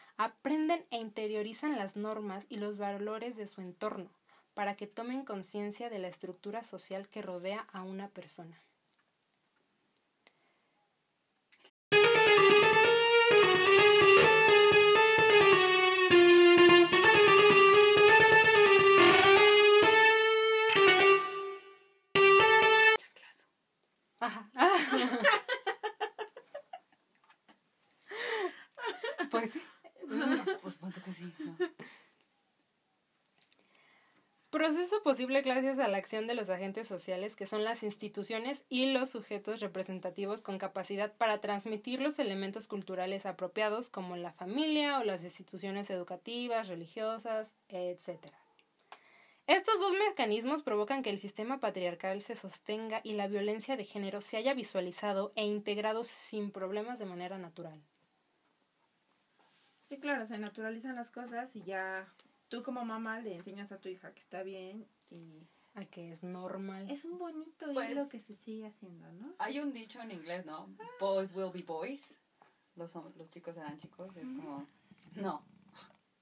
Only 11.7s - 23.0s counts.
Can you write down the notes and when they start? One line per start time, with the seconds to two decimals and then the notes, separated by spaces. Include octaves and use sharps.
11.93 G#4
12.04 A#4
12.15 A4
12.27 G#4
12.38 G4
12.50 G#4
12.63 A4
12.73 A4
12.85 A#4
13.31 G#4
13.44 F#4
13.55 F#4
13.67 G4
13.79 G#4
14.02 G4
14.17 A#4
14.24 A4
14.48 G#4
14.72 G#4
14.95 A4
15.19 A4
15.30 G#4
15.41 G4
15.53 F#4
16.11 F4
16.58 F4
16.69 F4
16.93 F#4
17.05 A4
17.15 G#4
17.28 G4
17.39 G#4
17.51 G4
17.74 G#4
17.97 G#4
18.09 A4
18.20 A4
18.32 A4
18.44 A4
18.56 G#4
18.67 G4
18.79 G4
18.98 F4
19.11 F#4
19.24 G4
19.37 G#4
19.84 A4
20.76 G4
20.88 F#4
21.00 G4
22.16 G4
22.40 A4
22.62 A4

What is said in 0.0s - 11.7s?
aprenden e interiorizan las normas y los valores de su entorno para que tomen conciencia de la estructura social que rodea a una persona. El